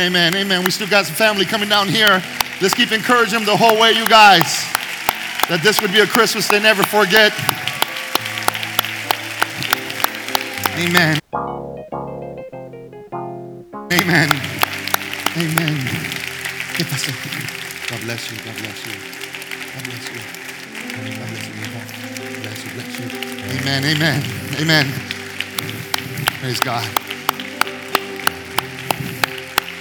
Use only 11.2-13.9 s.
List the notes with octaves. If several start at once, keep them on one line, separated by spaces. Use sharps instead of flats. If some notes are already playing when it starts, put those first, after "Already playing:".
C#2 C#3 F3 A#3 C#4 G#5
F#5
D#5
C#2 C#3 F3 A#3 C#4 C#5
C5
C5
C5
C3 F3 G#3 C5
A#4
G#4
C3 F3 G#3 F4
G#3 C#4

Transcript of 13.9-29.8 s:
Amen. Amen. God bless you. God bless you. God bless you. God bless you. God bless you. Bless you. Bless you. Amen. Amen. Amen. Praise God.